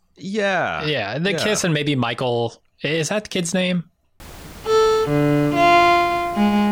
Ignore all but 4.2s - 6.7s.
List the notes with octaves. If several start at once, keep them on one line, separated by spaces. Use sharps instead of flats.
A4
D3
F4
G#3